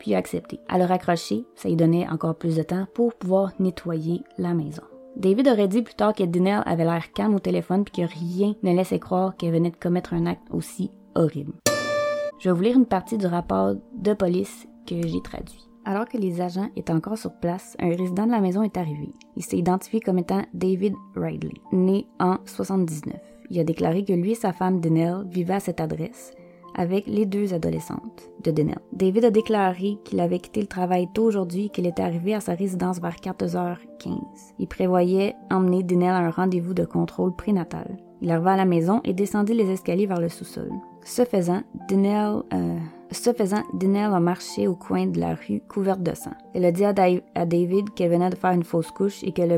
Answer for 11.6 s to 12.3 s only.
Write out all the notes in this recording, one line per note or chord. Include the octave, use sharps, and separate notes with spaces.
D5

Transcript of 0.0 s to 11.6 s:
puis a accepté. Elle a raccroché, ça lui donnait encore plus de temps pour pouvoir nettoyer la maison. David aurait dit plus tard que Dinelle avait l'air calme au téléphone puis que rien ne laissait croire qu'elle venait de commettre un acte aussi horrible.